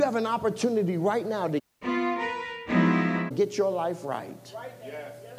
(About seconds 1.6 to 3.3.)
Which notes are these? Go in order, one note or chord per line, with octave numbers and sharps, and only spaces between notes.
B3 F4
A#4 B4
F3 F#3 G#3 B3 D#4 E4